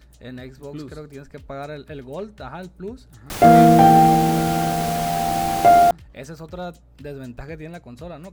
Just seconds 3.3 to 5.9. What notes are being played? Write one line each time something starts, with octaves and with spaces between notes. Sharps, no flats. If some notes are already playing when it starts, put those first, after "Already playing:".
E3 A#3 F5
G5
F5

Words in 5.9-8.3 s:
Esa es otra desventaja que tiene la consola, ¿no?